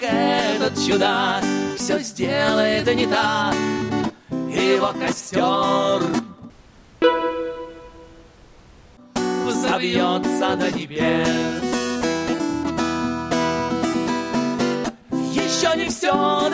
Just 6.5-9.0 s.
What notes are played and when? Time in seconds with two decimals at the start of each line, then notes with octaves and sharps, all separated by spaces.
7.02 E4 B4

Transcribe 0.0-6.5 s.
этот чудак все сделает не так, его костер